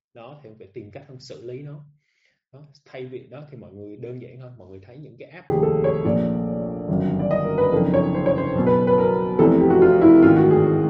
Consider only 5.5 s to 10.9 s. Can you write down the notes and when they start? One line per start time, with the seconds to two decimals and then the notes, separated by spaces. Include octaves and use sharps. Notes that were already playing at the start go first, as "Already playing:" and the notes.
Already playing: F1 D#2 D#3 G4 G#4
5.63 A4
5.84 C#5
6.04 A#1 A#2 D5
6.88 G1 F#2 D#3
7.19 D5
7.31 D#5
7.44 A#4
7.58 B4
7.72 F#1 F2 D3 A#4
7.94 C#5
8.14 C5
8.26 C#5
8.38 C5
8.55 B1 B2
8.66 B4
8.87 B4
8.98 A#4
9.39 F1 E2 C3 A4
9.61 G4
9.70 F#4
9.82 F4
10.01 E4
10.22 A1 G#2 D#3 F4
10.36 F#4
10.51 G#4